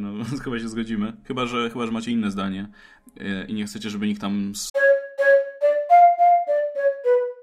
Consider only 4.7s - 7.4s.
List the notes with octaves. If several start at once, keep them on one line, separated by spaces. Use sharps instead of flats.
C#5
C#5
D5
F5
F5
D5
C#5
B4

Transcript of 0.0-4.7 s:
No chyba się zgodzimy. Chyba, że, chyba, że macie inne zdanie e, i nie chcecie, żeby nikt tam